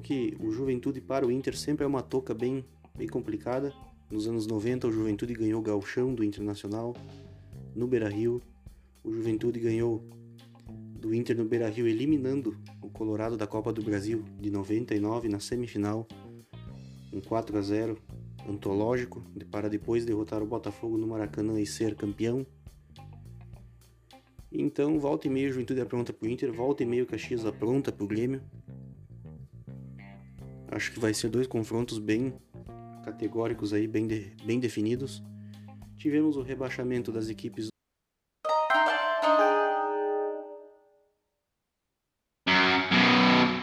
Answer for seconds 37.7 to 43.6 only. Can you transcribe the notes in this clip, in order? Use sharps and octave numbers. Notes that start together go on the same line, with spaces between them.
D#5 A#5
D#4 E5 G5 C6 G6
D5 F5 A5
D4 D#4 D#5
G#4 G5
F#2
F#2 B2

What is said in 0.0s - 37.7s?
que o Juventude para o Inter sempre é uma toca bem, bem complicada. Nos anos 90, o Juventude ganhou o Gauchão do Internacional no Beira-Rio. O Juventude ganhou do Inter no Beira-Rio eliminando o Colorado da Copa do Brasil de 99 na semifinal, um 4 a 0 antológico, para depois derrotar o Botafogo no Maracanã e ser campeão. Então, volta e meia, Juventude apronta pro Inter, volta e meia, o Caxias apronta pro Grêmio. Acho que vai ser dois confrontos bem categóricos aí, bem, de- bem definidos. Tivemos o rebaixamento das equipes